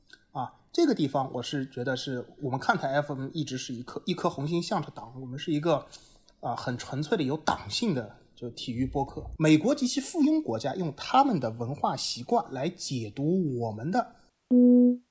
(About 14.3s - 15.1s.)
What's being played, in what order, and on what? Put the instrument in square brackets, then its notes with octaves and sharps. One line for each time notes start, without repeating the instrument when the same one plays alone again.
[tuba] B3